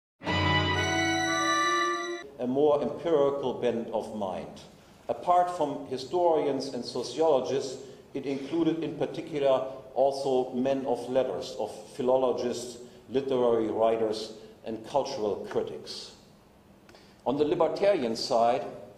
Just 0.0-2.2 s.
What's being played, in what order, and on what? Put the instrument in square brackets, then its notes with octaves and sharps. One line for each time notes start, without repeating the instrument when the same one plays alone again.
[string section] F#2 D3 G#3 [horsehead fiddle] D#4 B5
[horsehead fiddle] E4 [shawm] F#5 [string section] B6
[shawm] D5
[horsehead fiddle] F4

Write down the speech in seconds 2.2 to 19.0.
a more empirical bent of mind. Apart from historians and sociologists, it included in particular also men of letters, of philologists, literary writers, and cultural critics. On the libertarian side,